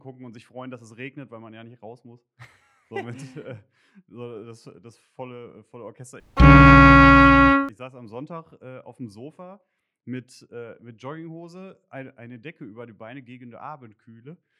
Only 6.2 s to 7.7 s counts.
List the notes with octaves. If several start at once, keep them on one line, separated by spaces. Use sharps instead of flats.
B1 D3 C#4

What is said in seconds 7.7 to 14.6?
Ich saß am Sonntag äh, auf dem Sofa mit, äh, mit Jogginghose, eine, eine Decke über die Beine gegen die Abendkühle,